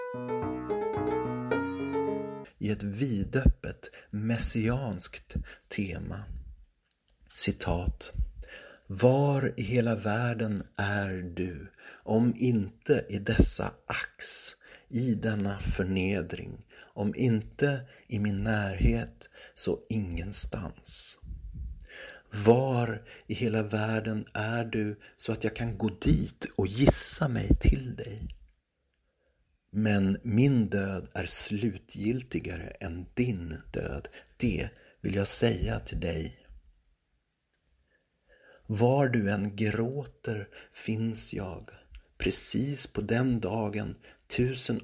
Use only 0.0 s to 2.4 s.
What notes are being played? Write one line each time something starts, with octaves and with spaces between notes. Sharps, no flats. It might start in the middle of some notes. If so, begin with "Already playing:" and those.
Already playing: B4
B2
A4
B1
G#3 G#4
A4
B1 G#4
G#4
A4
B2
F#2 A#4
C#3
A4
G#3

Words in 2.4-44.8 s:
i ett vidöppet messianskt tema. Citat. Var i hela världen är du, om inte i dessa ax, i denna förnedring, om inte i min närhet, så ingenstans. Var i hela världen är du så att jag kan gå dit och gissa mig till dig? Men min död är slutgiltigare än din död, det vill jag säga till dig. Var du än gråter finns jag, precis på den dagen tusen